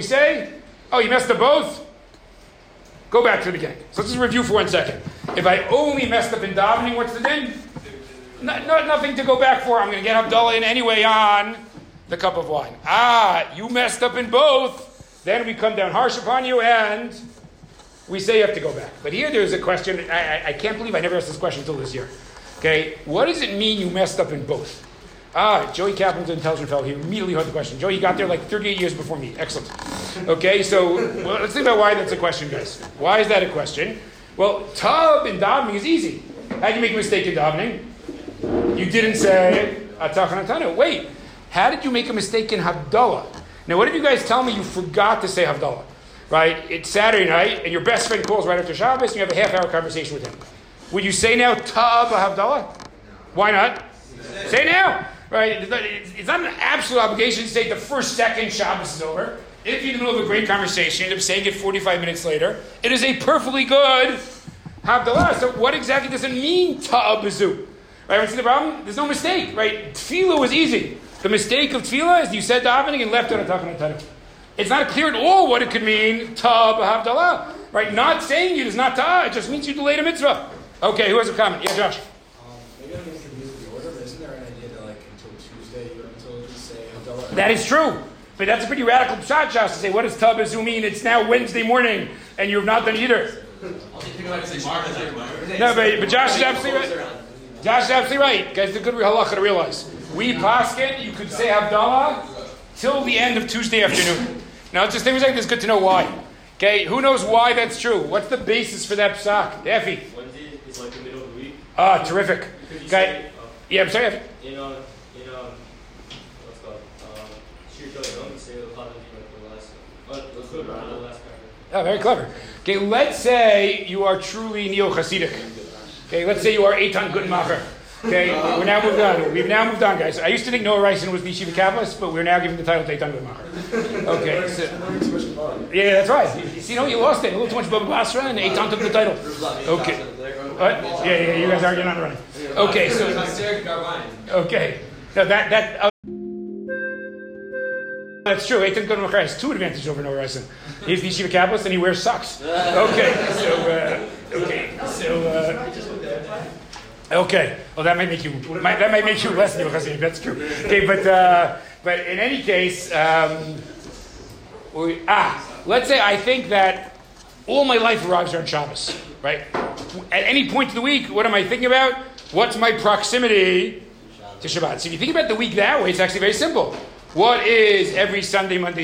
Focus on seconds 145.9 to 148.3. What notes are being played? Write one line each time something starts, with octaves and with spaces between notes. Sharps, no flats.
G#3 C4 F4
B3
D#4 G4
B3 C5
D#4 G4
B3
D#4
G4
B3 C5
D#4 G4
G#3